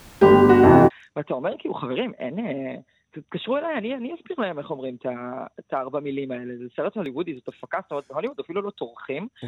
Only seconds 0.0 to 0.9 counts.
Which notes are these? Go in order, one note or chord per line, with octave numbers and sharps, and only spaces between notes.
G1 G4
F#4
F2 C3 E3
F#4